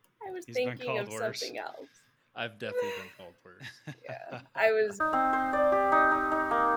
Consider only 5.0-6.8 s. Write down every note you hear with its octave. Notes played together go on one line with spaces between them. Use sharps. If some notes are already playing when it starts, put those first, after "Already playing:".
Already playing: D#4
C4
C5
D5
G4
D#4
D#4
D#4
A#3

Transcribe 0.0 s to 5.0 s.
I was He's thinking of worse. something else. I've definitely been called worse. Yeah, I was.